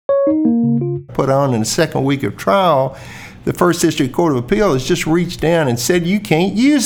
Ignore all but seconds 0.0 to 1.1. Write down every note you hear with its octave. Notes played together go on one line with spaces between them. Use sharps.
C#5
D#4
A#3
C#3
F4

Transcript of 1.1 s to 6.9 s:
put on in the second week of trial, the First District Court of Appeal has just reached down and said you can't use